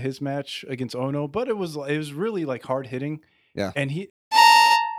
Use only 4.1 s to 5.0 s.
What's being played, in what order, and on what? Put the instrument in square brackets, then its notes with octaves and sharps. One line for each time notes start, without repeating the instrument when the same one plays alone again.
[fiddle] A5 A#5